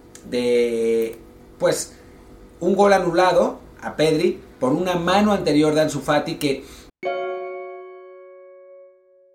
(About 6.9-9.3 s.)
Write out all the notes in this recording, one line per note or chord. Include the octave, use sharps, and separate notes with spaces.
F#4 C#5 F5 C#7